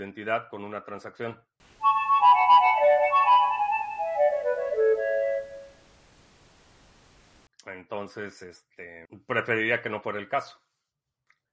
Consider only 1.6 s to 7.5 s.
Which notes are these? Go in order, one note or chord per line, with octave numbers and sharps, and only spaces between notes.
A5 C#6
A5 C#6
A5 C#6
G#5 B5
F#5 A5
G#5 B5
F#5 A5
E5
D5 F#5
F#5 A5
A5 C#6
G#5 B5
G#5
A5
G#5
A5
G#5
A5
E5 G#5
D5 F#5
C#5 E5
B4 D5
C#5 E5
D5
A4 C#5
C#5 E5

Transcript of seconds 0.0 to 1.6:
identidad con una transacción.